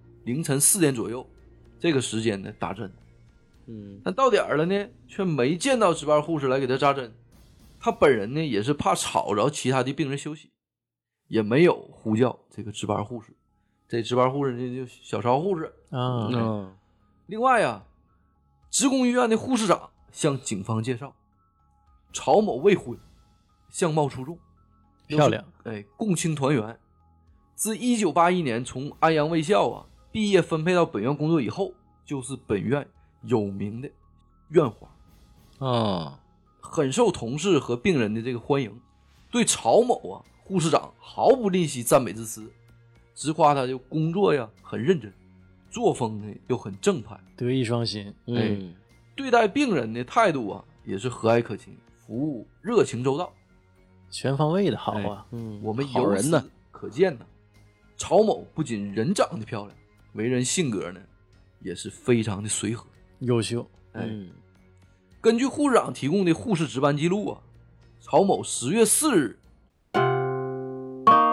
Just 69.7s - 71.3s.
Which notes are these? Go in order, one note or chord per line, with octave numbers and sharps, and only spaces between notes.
C3 F4 F#5
A#3 D#4 C#6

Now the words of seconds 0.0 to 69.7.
凌晨四点左右这个时间呢打针。嗯，但到点儿了呢，却没见到值班护士来给他扎针。他本人呢也是怕吵着其他的病人休息，也没有呼叫这个值班护士。这值班护士呢就小曹护士。啊，嗯，另外啊，职工医院的护士长向警方介绍，曹某未婚，相貌出众，漂亮，哎，共青团员。自一九八一年从安阳卫校啊毕业分配到本院工作以后，就是本院有名的院花，啊，很受同事和病人的这个欢迎。对曹某啊，护士长毫不吝惜赞美之词，直夸他就工作呀很认真，作风呢又很正派，德艺双馨，嗯，对待病人的态度啊也是和蔼可亲，服务热情周到。全方位的好啊！嗯，我们由此好人呢，可见呢，曹某不仅人长得漂亮，为人性格呢也是非常的随和。优秀，哎，嗯，根据护士长提供的护士值班记录啊，曹某十月四日